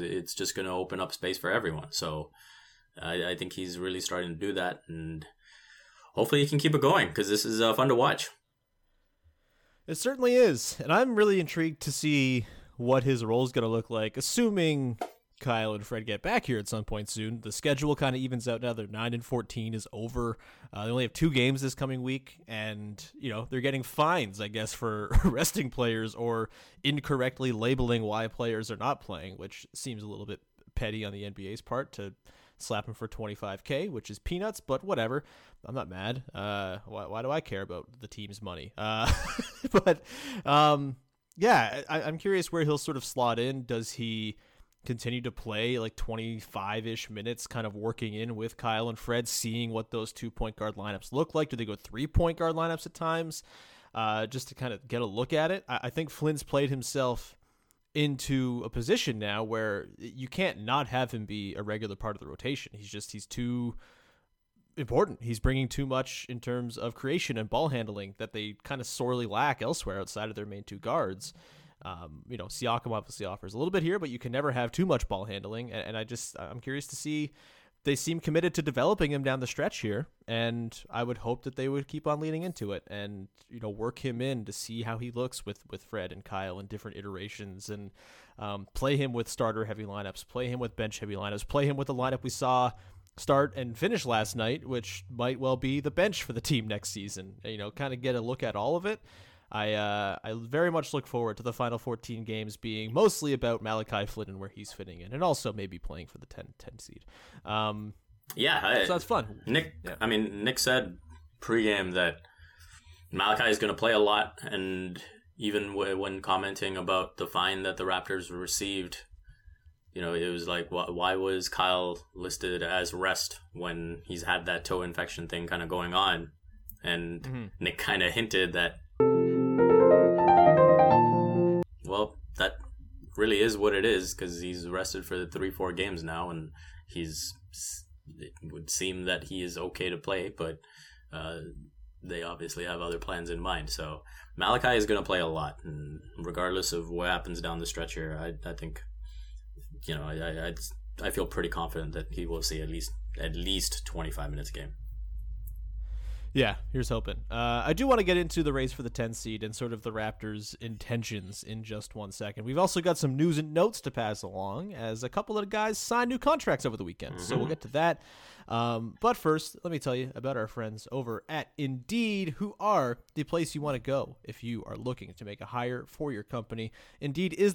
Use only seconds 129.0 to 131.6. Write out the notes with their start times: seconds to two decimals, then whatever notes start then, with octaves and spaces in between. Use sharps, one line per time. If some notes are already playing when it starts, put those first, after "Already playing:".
Already playing: C3 A4
129.14 F3
129.36 C3
129.58 F3 A#4
129.69 A4
129.80 F3 C5
129.91 D#5
130.02 F3
130.18 A5
130.25 F3 G5
130.37 F5
130.46 D#3 D#5
130.57 C5
130.68 D#3 D#5
130.79 G5
130.90 A#2 A5
131.12 F3
131.35 F3